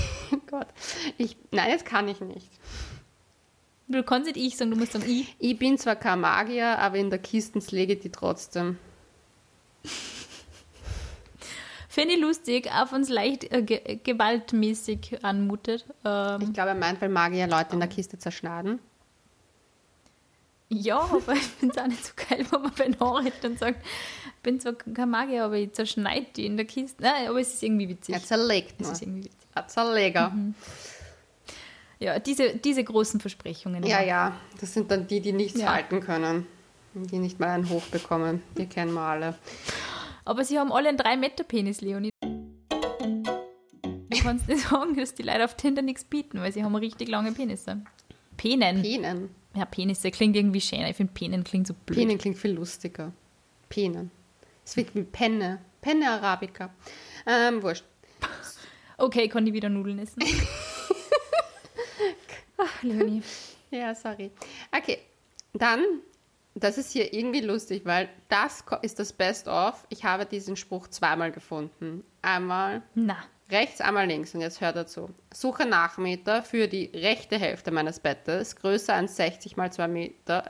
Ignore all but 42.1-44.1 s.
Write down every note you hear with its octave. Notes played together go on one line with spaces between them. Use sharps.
D2
D#4 F4 A4 C#5 G5 G#5
A#4 B4 C#5 E5 F#5 A5
A3 C4
F#4 B4 E5 F#5 B5 C6
F#2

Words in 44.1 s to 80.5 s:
Du kannst nicht sagen, dass die Leute auf Tinder nichts bieten, weil sie haben richtig lange Penisse. Penen. Penen. Ja, Penisse klingt irgendwie schöner. Ich finde Penen klingt so blöd. Penen klingt viel lustiger. Penen. Es wird wie Penne. Penne Arabica. Ähm, wurscht. Okay, kann ich wieder Nudeln essen. Ach, Leonie. Ja, sorry. Okay, dann das ist hier irgendwie lustig, weil das ist das Best of. Ich habe diesen Spruch zweimal gefunden. Einmal Na. rechts, einmal links. Und jetzt hört dazu. Suche Nachmeter für die rechte Hälfte meines Bettes, größer als 60 mal 2 Meter.